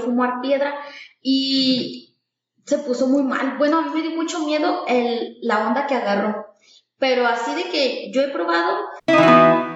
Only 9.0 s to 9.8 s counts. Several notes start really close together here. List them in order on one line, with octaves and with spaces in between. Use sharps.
E4 D#4 E3 F#4 B3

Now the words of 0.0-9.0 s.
fumar piedra y se puso muy mal. Bueno, a mí me dio mucho miedo el, la onda que agarró, pero así de que yo he probado,